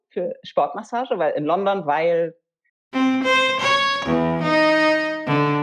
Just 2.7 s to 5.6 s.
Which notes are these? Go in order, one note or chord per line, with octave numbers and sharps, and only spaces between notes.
C4
C5
C#5
E2
D#4
D3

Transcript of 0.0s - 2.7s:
für Sportmassage, weil in London, weil